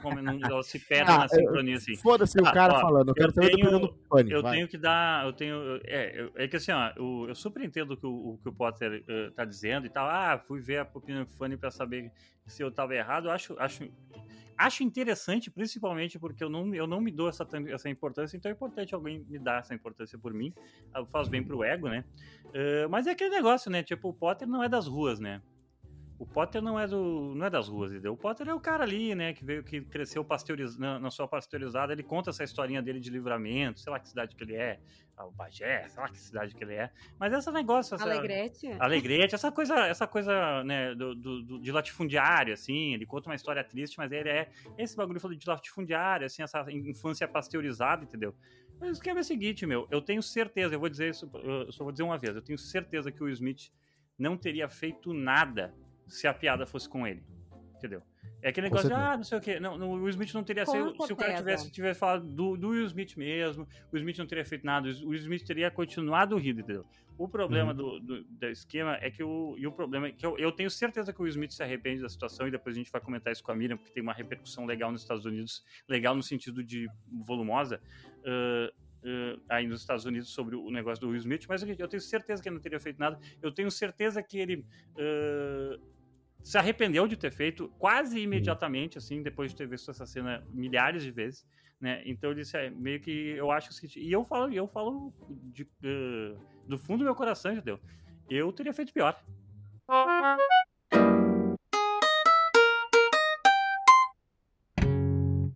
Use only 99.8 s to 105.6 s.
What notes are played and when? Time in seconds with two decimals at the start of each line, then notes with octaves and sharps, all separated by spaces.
99.90 C4
100.07 F4
100.21 C#4
100.38 C#5
100.50 F#5
100.92 F#2 G3 A#3 E4 B4 D#5
101.73 G#4
102.02 D#5
102.26 E5
102.54 A#4
102.93 A#4
103.13 D#5
103.45 G5
103.87 C6
104.78 F#2 C#3